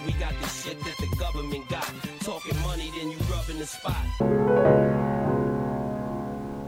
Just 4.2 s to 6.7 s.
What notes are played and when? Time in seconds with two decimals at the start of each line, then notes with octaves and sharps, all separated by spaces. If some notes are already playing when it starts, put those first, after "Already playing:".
Already playing: C#2 B2 G#3 A4 C#5
4.30 G#4
4.39 A4
4.48 B4
4.56 C#5
4.65 C#2 B2 G#3 B4 D#5
5.25 C#2 B2 G#3